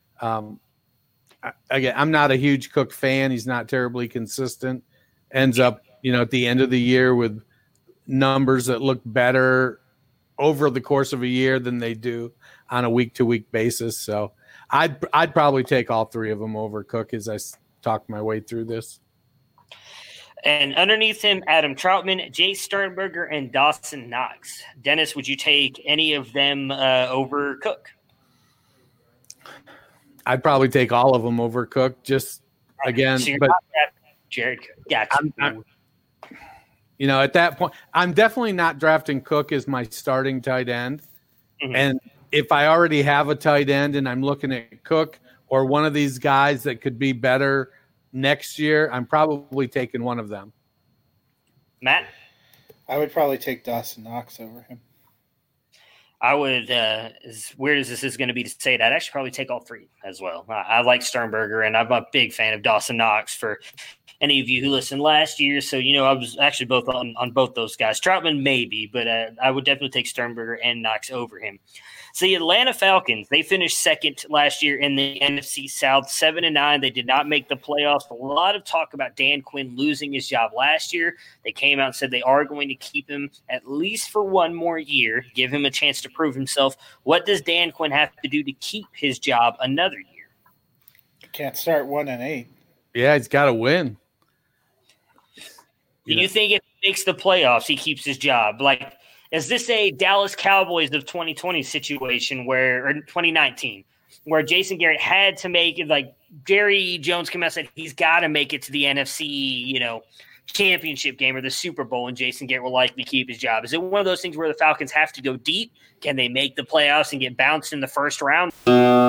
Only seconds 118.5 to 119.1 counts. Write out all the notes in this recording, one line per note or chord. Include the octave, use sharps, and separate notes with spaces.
B2